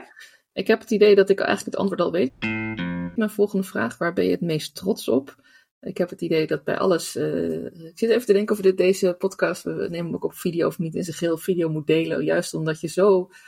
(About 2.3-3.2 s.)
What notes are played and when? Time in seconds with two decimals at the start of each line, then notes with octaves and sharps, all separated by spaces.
2.44 A2
2.79 F2